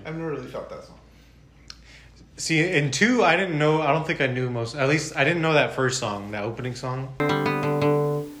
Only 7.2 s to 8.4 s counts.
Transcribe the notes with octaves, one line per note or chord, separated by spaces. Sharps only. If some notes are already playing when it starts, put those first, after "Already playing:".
Already playing: D3 B3 C4
G3
B3
D3
D3